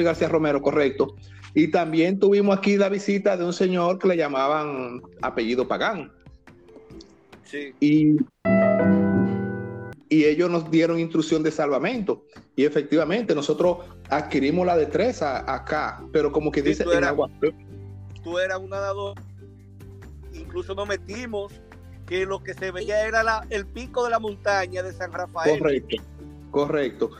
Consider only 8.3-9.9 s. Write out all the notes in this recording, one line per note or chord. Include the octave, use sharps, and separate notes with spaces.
A#2 G3 E5
D#5
G2 E3 G3 B4
A#2 G3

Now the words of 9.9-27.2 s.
y ellos nos dieron instrucción de salvamento. Y efectivamente, nosotros adquirimos la destreza acá, pero como que Sí, dice tú en eras- agua. Tú eras un nadador. Incluso nos metimos que lo que se veía era la- el pico de la montaña de San Rafael. Correcto, correcto.